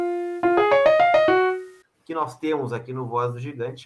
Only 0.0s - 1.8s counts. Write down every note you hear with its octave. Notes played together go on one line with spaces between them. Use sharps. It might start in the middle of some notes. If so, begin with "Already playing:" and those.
Already playing: F4
F4
G#4
C#5
D#5
F5
D#5
F#4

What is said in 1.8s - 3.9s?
que nós temos aqui no Voz do Gigante,